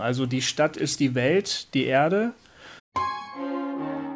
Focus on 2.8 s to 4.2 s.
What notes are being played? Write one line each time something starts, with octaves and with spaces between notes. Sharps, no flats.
G#5 C6 C#6
F3 C#4 F4
D#2 D#3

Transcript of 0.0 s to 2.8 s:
Also die Stadt ist die Welt, die Erde.